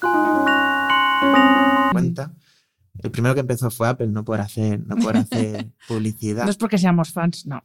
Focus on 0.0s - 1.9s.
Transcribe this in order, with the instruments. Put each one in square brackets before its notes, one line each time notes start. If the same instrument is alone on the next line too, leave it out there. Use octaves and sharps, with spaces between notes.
[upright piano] F4 [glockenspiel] G#5 C6 F#6
[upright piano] D#4
D#4
C#4
[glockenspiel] C#6 F#6 A#6 F7
C6 F#6 C#7 F#7
[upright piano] C#4
[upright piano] C4 [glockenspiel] G#5 D#6 A#6 F7
[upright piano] C#4
[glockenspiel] C6